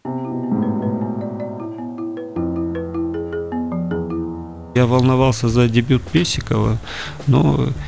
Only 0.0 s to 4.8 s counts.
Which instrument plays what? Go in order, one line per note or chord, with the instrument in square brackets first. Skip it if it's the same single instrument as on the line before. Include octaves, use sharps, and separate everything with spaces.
[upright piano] C3 [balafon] B3
[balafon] E4
[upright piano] B2
[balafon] B3
[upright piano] G#2
A2
[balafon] B4
[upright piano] B2
[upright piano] A2 [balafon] B4
[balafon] B3
D5
D5
E4
B3
E4
B4
[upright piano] F2 [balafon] E4
[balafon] E4
B4
E4
G#4
G#4
B3
F3
[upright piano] E2 [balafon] G#4
[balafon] E4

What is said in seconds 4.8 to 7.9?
Я волновался за дебют Песикова, но